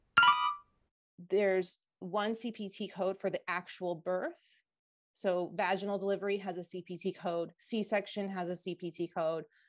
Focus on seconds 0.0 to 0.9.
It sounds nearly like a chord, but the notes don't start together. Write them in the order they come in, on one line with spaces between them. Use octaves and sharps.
F6 B5 D6 D#6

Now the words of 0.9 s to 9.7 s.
there's one CPT code for the actual birth. So vaginal delivery has a CPT code, C-section has a CPT code,